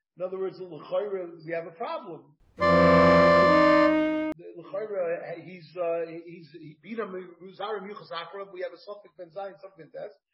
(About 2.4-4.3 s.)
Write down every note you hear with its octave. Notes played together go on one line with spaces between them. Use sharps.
F2 E3 F3 D5 C6
D#4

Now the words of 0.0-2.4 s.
In other words, the l'chayra, we have a problem.